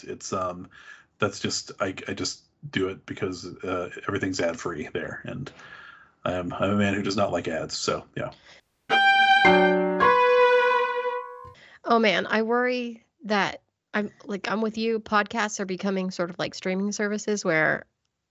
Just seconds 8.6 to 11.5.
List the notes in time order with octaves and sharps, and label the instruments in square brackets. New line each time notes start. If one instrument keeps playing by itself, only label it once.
[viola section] G5
[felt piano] F#3 D4 C7
[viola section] B4 [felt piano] C6 C#6 G#6